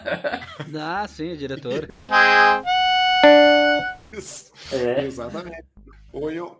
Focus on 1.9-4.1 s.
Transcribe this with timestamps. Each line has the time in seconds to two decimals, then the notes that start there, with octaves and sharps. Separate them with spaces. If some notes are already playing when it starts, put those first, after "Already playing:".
2.11 G#3 C4 G#4
2.66 F#5
3.24 D4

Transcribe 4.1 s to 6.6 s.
Isso. É. Exatamente. Ou em,